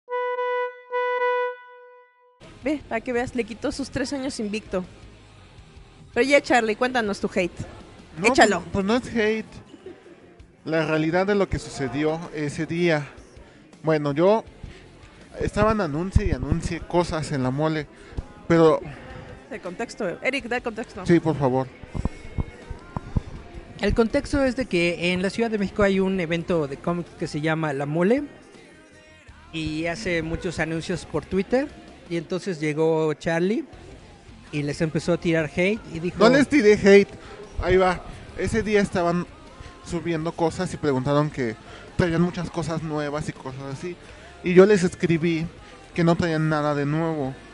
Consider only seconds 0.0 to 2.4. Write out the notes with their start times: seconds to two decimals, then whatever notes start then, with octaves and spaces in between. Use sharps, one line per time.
0.10 B4
0.37 B4
0.92 B4
1.19 B4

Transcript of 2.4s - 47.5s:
Ve, para que veas, le quitó sus tres años invicto. Pero ya, Charlie, cuéntanos tu hate. No, Échalo. Pues, pues no es hate. La realidad de lo que sucedió ese día. Bueno, yo estaban anuncie y anuncie cosas en la mole. Pero, El contexto, Eric, da el contexto. sí, por favor. El contexto es de que en la Ciudad de México hay un evento de cómics que se llama La Mole y hace muchos anuncios por Twitter y entonces llegó Charlie y les empezó a tirar hate y dijo... No les tiré hate. Ahí va. Ese día estaban subiendo cosas y preguntaron que traían muchas cosas nuevas y cosas así. Y yo les escribí que no traían nada de nuevo.